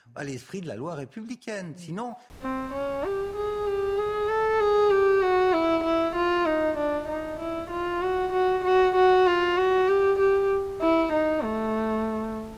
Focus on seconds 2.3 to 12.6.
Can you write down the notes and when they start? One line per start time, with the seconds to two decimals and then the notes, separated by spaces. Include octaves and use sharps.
2.42 C4
2.74 C#4
3.04 G4
3.36 G#4
3.66 G4
3.98 G#4
4.29 A4
4.60 G#4
4.90 G4
5.22 F#4
5.53 E4
5.83 E4
6.16 F4
6.46 D#4
6.77 D4
7.08 D#4
7.40 E4
7.70 F4
8.02 F#4
8.32 F#4
8.64 F#4
8.95 F#4
9.27 F4
9.57 F#4
9.88 G4
10.19 G4
10.81 E4
11.13 D#4
11.44 A3